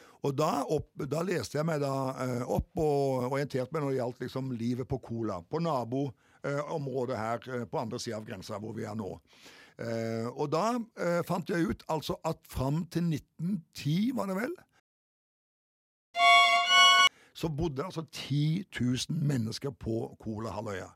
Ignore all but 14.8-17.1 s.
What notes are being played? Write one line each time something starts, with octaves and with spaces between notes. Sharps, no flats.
F5 C#6
C#6 F#6